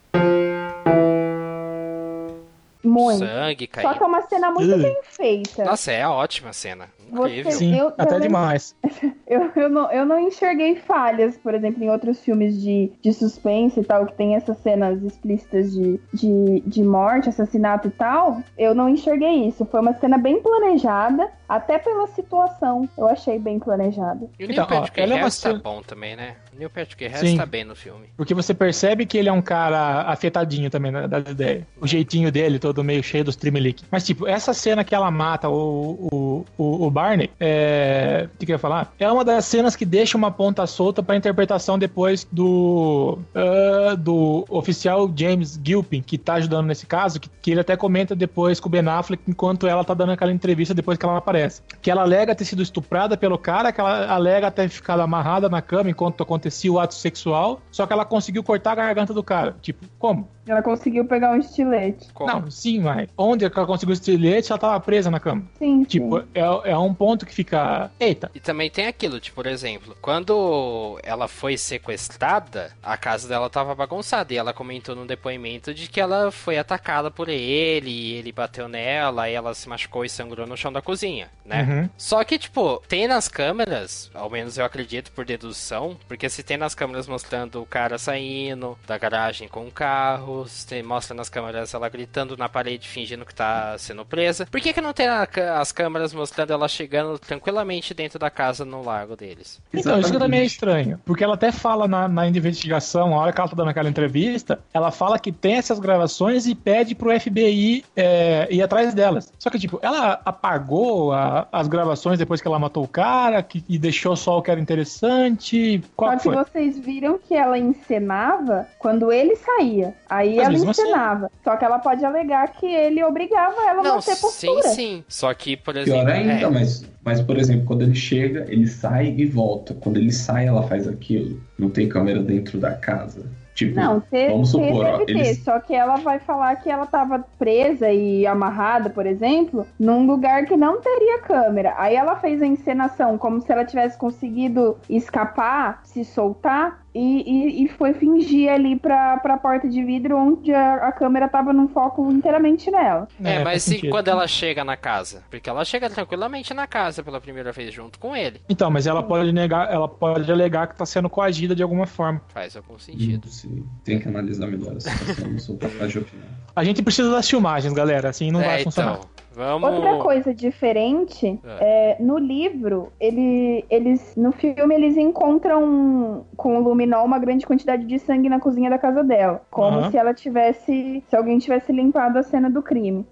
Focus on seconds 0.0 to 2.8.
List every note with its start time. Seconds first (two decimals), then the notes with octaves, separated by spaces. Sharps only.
0.14 F3
0.86 E3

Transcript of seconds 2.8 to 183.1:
Muito. Sangue Só caindo. que é uma cena muito Ugh. bem feita. Nossa, é a ótima cena. Você- Incrível. Sim, eu até também- demais. Eu, eu, não, eu não enxerguei falhas, por exemplo, em outros filmes de, de suspense e tal, que tem essas cenas explícitas de, de, de morte, assassinato e tal. Eu não enxerguei isso. Foi uma cena bem planejada, até pela situação. Eu achei bem planejada. E o Então, Neil Patrick ó, ela é uma Harris tá bom também, né? O Neil Patrick Harris Sim. tá bem no filme. Porque você percebe que ele é um cara afetadinho também né, das ideias. O jeitinho dele, todo meio cheio dos trimelique. Mas, tipo, essa cena que ela mata o, o, o, o Barney, é. O que que eu ia falar? É uma das cenas que deixa uma ponta solta pra interpretação depois do. ah, do oficial James Gilpin, que tá ajudando nesse caso, que, que ele até comenta depois com o Ben Affleck enquanto ela tá dando aquela entrevista depois que ela aparece. Que ela alega ter sido estuprada pelo cara, que ela alega ter ficado amarrada na cama enquanto acontecia o ato sexual, só que ela conseguiu cortar a garganta do cara. Tipo, como? Ela conseguiu pegar um estilete. Como? Não, sim, mas onde ela conseguiu esse estilete, ela tava presa na cama. Sim, Tipo, sim. é, é um ponto que fica. Eita, E também tem aquilo, tipo, por exemplo, quando ela foi sequestrada, a casa dela tava bagunçada e ela comentou num depoimento de que ela foi atacada por ele, e ele bateu nela, e ela se machucou e sangrou no chão da cozinha, né? Uhum. Só que, tipo, tem nas câmeras, ao menos eu acredito por dedução, porque se tem nas câmeras mostrando o cara saindo da garagem com o carro, tem, mostra nas câmeras ela gritando na parede fingindo que tá sendo presa, por que que não tem a as câmeras mostrando ela chegando tranquilamente dentro da casa no lago deles? Então, isso também é estranho. Porque ela até fala na, na investigação, a hora que ela tá dando aquela entrevista, ela fala que tem essas gravações e pede pro FBI é, ir atrás delas. Só que, tipo, ela apagou a- as gravações depois que ela matou o cara que, e deixou só o que era interessante. Qual Só que vocês viram que ela encenava quando ele saía. Aí Mas ela assim- encenava. Só que ela pode alegar que ele obrigava ela a Não, manter sim, postura. sim. Só que, por exemplo, Pior ainda, é, mas, mas, por exemplo, quando ele chega, ele sai e volta. Quando ele sai, ela faz aquilo. Não tem câmera dentro da casa. Tipo, Não, ter, vamos ter supor, ó, deve ter, eles- só que ela vai falar que ela tava presa e amarrada, por exemplo, num lugar que não teria câmera. Aí ela fez a encenação como se ela tivesse conseguido escapar, se soltar. E, e, e foi fingir ali pra, pra porta de vidro onde a, a câmera tava num foco inteiramente nela. É, faz mas e sentido. quando ela chega na casa? Porque ela chega tranquilamente na casa pela primeira vez junto com ele. Então, mas ela pode negar, ela pode alegar que tá sendo coagida de alguma forma. Faz algum sentido. Não sei. Tem que analisar melhor a situação, não sou capaz de opinar. A gente precisa das filmagens, galera, assim não vai é, funcionar. então. Vamos. Outra coisa diferente, é, no livro, ele, eles no filme eles encontram com o luminol uma grande quantidade de sangue na cozinha da casa dela, como Aham. se ela tivesse, se alguém tivesse limpado a cena do crime.